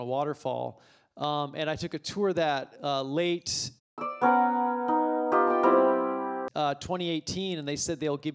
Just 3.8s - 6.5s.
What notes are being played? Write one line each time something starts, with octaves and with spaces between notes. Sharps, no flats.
D5 E6
B3 C#4 A#4 F#5
D#4
F4 G4 D#5
G5 A5
G3 C4 E4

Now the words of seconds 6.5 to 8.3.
uh, 2018, and they said they'll give